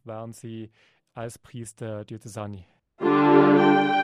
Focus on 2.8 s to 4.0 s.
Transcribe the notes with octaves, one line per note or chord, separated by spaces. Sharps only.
D3 G3 D4 F4
F4
G5